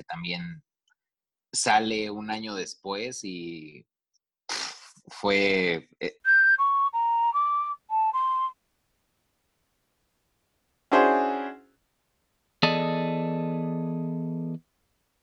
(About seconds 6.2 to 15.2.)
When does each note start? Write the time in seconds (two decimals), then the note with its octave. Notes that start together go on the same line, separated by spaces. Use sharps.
6.26 G6
6.58 C#6
6.93 A#5
7.34 D6
7.90 A5
8.13 C6
10.92 C#4 D4 E4 F#4 G#4 C5
12.63 E3 B3 G#4 A4 D5 D#5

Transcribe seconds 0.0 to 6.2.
también sale un año después y fue e,